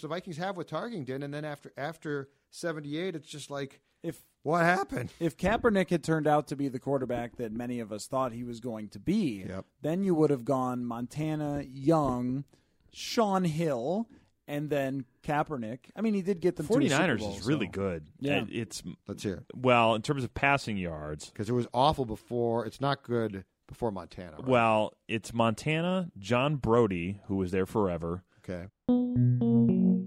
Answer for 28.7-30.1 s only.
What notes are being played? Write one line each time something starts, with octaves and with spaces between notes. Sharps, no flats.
B3
B2
A#3
F#3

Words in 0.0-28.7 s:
the Vikings have with Tarkenton, and then after after 78, it's just like, If what happened? if Kaepernick had turned out to be the quarterback that many of us thought he was going to be, Yep. then you would have gone Montana, Young, Sean Hill, and then Kaepernick. I mean, he did get them to a Super 49ers Bowl, is really so- good. Yeah. And It's Let's hear well in terms of passing yards. Because it was awful before. It's not good before Montana. right? Well, it's Montana, John Brodie, who was there forever, okay.